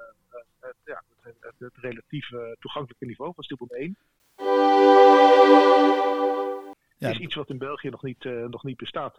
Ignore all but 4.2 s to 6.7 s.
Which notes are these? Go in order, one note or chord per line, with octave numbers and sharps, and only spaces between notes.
D4 G4 B4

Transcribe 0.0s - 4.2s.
ja, het, het, het relatief toegankelijke niveau van Stibon 1